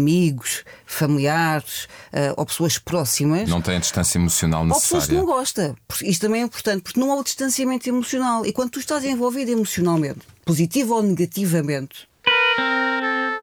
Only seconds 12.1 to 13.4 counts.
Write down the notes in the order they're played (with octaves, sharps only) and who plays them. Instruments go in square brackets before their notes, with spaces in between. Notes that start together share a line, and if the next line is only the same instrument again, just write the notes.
[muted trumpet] A#4 [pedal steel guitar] B4
[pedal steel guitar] C4
[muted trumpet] A4